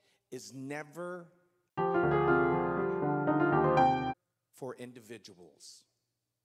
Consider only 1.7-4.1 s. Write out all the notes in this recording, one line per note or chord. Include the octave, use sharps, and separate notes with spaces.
F3 G4
F4
D2
G#4
C3 F4
F3
G3
D3
D3 D#4
F4
D#2 G4
C5
C3 G5